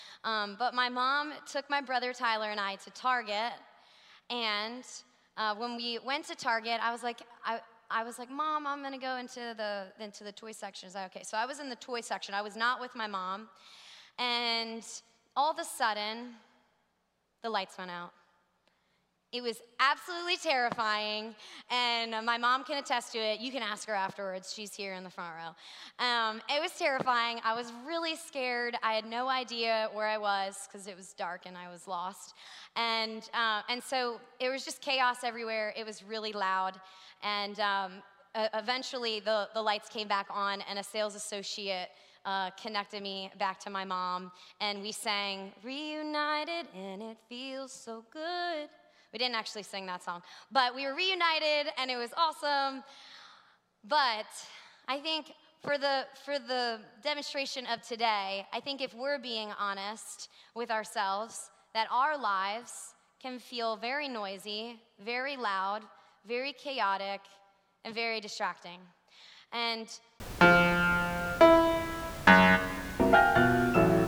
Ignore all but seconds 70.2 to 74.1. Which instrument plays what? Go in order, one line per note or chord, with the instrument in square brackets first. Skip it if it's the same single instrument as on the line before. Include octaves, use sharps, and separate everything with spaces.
[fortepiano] F3
E4
F#2
[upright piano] C2 C3 F#4 A#4
F5 G5 G#5 F6 G6 A#6
B2 F4 F5 F6 F#6 A6
A1 A2 F#3 E6 E7